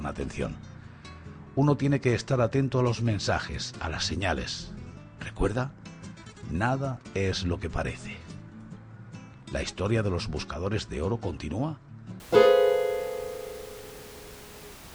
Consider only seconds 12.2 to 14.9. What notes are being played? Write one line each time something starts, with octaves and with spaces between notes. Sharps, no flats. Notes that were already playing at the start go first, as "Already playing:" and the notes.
G#4 A4 B4 C5 F5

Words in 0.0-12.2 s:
atención. Uno tiene que estar atento a los mensajes, a las señales. ¿Recuerda? Nada es lo que parece. ¿La historia de los buscadores de oro continúa?